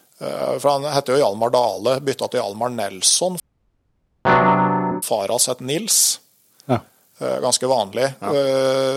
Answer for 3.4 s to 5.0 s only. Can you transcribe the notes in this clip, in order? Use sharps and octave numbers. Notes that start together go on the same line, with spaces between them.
C3 F#3 B3 D4